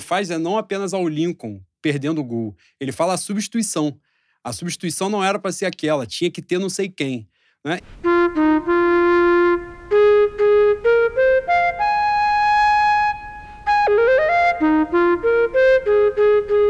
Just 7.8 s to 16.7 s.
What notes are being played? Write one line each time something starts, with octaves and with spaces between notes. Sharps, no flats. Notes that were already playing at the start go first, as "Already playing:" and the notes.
F4
D#4
F4
G#4
G#4
A#4
C5
F5
G#5
G#5
G#4
A#4
C5
D#5
F5
D#4
F4
A#4
C5
G#4
G#4
G#4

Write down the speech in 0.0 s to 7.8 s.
faz é não apenas ao Lincoln perdendo o gol, ele fala a substituição. A substituição não era para ser aquela, tinha que ter não sei quem. Né?